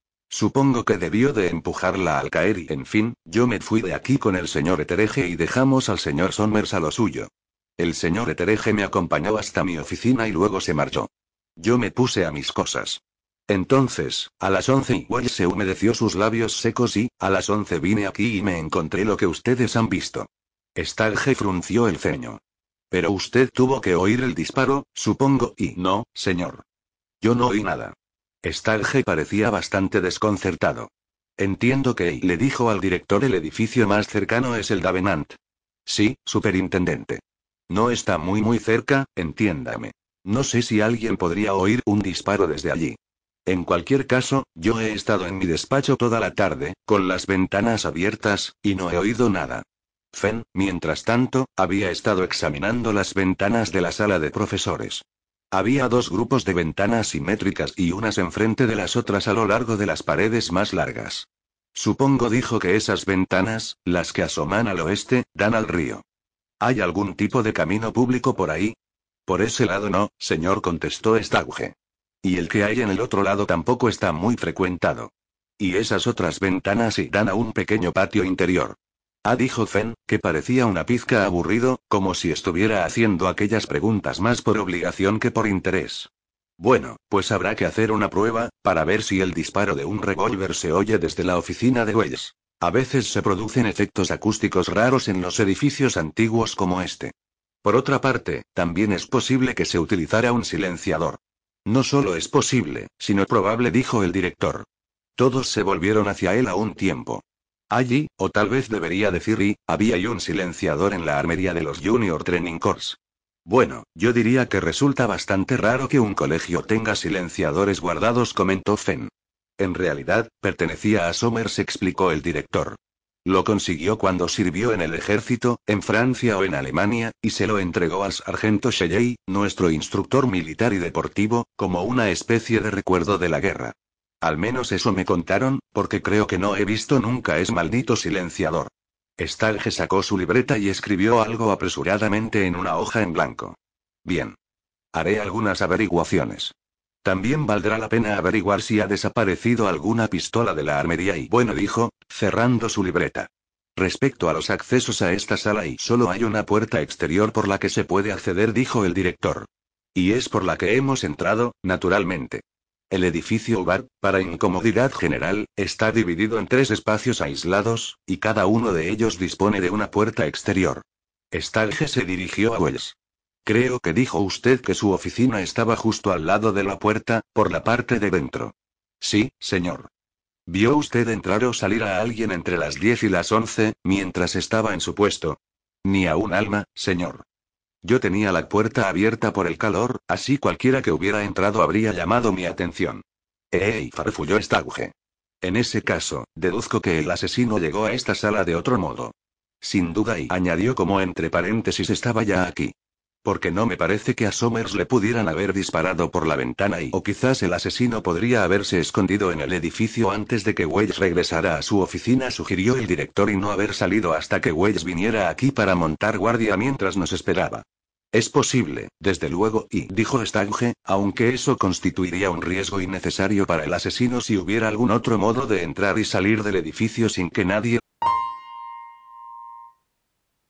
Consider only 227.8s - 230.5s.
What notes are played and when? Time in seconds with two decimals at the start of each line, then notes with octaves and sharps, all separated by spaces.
228.02 A#5 C6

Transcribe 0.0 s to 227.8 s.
Supongo que debió de empujarla al caer y, en fin, yo me fui de aquí con el señor Etereje y dejamos al señor Somers a lo suyo. El señor Etereje me acompañó hasta mi oficina y luego se marchó. Yo me puse a mis cosas. Entonces, a las once igual se humedeció sus labios secos y, a las once vine aquí y me encontré lo que ustedes han visto. Stalge frunció el ceño. Pero usted tuvo que oír el disparo, supongo, y no, señor. Yo no oí nada. Stalge parecía bastante desconcertado. Entiendo que le dijo al director el edificio más cercano es el Davenant. Sí, superintendente. No está muy muy cerca, entiéndame. No sé si alguien podría oír un disparo desde allí. En cualquier caso, yo he estado en mi despacho toda la tarde, con las ventanas abiertas, y no he oído nada. Fen, mientras tanto, había estado examinando las ventanas de la sala de profesores. Había dos grupos de ventanas simétricas y unas enfrente de las otras a lo largo de las paredes más largas. Supongo dijo que esas ventanas, las que asoman al oeste, dan al río. ¿Hay algún tipo de camino público por ahí? Por ese lado no, señor, contestó Stauge. Y el que hay en el otro lado tampoco está muy frecuentado. Y esas otras ventanas sí dan a un pequeño patio interior. Ah, dijo Fen, que parecía una pizca aburrido, como si estuviera haciendo aquellas preguntas más por obligación que por interés. Bueno, pues habrá que hacer una prueba, para ver si el disparo de un revólver se oye desde la oficina de Wells. A veces se producen efectos acústicos raros en los edificios antiguos como este. Por otra parte, también es posible que se utilizara un silenciador. No solo es posible, sino probable, dijo el director. Todos se volvieron hacia él a un tiempo. Allí, o tal vez debería decir y, había y un silenciador en la armería de los Junior Training Corps. Bueno, yo diría que resulta bastante raro que un colegio tenga silenciadores guardados, comentó Fenn. En realidad, pertenecía a Somers, explicó el director. Lo consiguió cuando sirvió en el ejército, en Francia o en Alemania, y se lo entregó al sargento Shelley, nuestro instructor militar y deportivo, como una especie de recuerdo de la guerra. Al menos eso me contaron, porque creo que no he visto nunca es maldito silenciador. Stalge sacó su libreta y escribió algo apresuradamente en una hoja en blanco. Bien. Haré algunas averiguaciones. También valdrá la pena averiguar si ha desaparecido alguna pistola de la armería y bueno dijo, cerrando su libreta. Respecto a los accesos a esta sala y solo hay una puerta exterior por la que se puede acceder, dijo el director. Y es por la que hemos entrado, naturalmente. El edificio UBAR, para incomodidad general, está dividido en tres espacios aislados, y cada uno de ellos dispone de una puerta exterior. Stalge se dirigió a Wells. Creo que dijo usted que su oficina estaba justo al lado de la puerta, por la parte de dentro. Sí, señor. ¿Vio usted entrar o salir a alguien entre las 10 y las 11, mientras estaba en su puesto? Ni a un alma, señor. Yo tenía la puerta abierta por el calor, así cualquiera que hubiera entrado habría llamado mi atención. ¡Ey! farfulló Stauge. En ese caso, deduzco que el asesino llegó a esta sala de otro modo. Sin duda y añadió como entre paréntesis estaba ya aquí. Porque no me parece que a Somers le pudieran haber disparado por la ventana y o quizás el asesino podría haberse escondido en el edificio antes de que Wells regresara a su oficina, sugirió el director y no haber salido hasta que Wells viniera aquí para montar guardia mientras nos esperaba. Es posible, desde luego, y dijo Stange, aunque eso constituiría un riesgo innecesario para el asesino si hubiera algún otro modo de entrar y salir del edificio sin que nadie